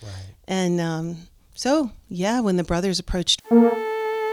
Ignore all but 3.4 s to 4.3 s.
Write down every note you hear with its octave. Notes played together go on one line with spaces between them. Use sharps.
A#3 A4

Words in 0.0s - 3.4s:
Right. And um, so yeah, when the brothers approached